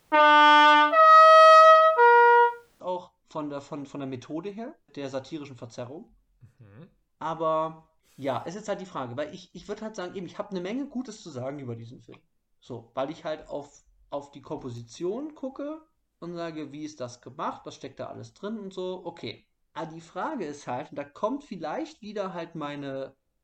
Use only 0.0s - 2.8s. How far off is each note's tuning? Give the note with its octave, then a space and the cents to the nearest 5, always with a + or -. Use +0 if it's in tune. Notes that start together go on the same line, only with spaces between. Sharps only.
D4 +30
D#5 +40
A#4 +35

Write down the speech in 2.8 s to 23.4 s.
auch von der, von, von der Methode her, der satirischen Verzerrung. Mhm. Aber ja, es ist halt die Frage, weil ich, ich würde halt sagen, eben, ich habe eine Menge Gutes zu sagen über diesen Film. So, weil ich halt auf, auf die Komposition gucke und sage, wie ist das gemacht, was steckt da alles drin und so, okay. Aber die Frage ist halt, und da kommt vielleicht wieder halt meine,